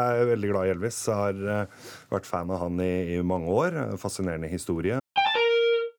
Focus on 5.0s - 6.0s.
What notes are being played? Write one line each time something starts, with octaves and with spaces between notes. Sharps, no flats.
G5
A5
A#4